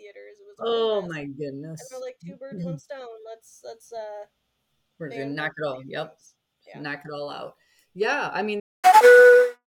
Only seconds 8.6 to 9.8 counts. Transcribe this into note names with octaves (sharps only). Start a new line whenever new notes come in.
F#5
A5
B4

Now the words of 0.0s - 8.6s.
theaters. It was Oh my And goodness. they're like two birds, one stone. Let's let's uh We're gonna knock it all. Yep. Yeah. Knock it all out. Yeah, I mean